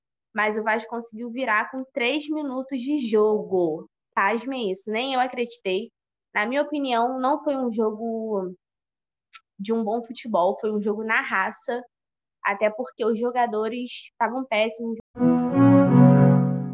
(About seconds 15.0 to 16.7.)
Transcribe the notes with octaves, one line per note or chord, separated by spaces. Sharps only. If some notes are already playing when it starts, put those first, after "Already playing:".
E3 B3
A#2 F#3 C#4
C#3 F#3 B3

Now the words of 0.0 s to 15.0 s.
mas o Vasco conseguiu virar com três minutos de jogo. Pasmem isso, nem eu acreditei. Na minha opinião, não foi um jogo de um bom futebol, foi um jogo na raça, até porque os jogadores estavam péssimos.